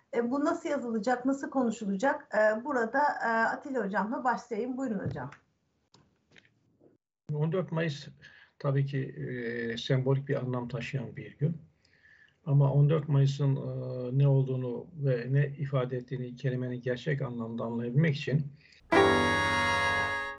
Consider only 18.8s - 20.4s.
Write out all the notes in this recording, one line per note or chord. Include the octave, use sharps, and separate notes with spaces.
G1 E2 E4 G4 G#4 C#5 A#5 A#6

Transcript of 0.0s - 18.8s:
E, bu nasıl yazılacak, nasıl konuşulacak? E, burada e, Atilla Hocam'la başlayayım. Buyurun hocam. 14 Mayıs tabii ki e, sembolik bir anlam taşıyan bir gün. Ama 14 Mayıs'ın e, ne olduğunu ve ne ifade ettiğini kelimenin gerçek anlamda anlayabilmek için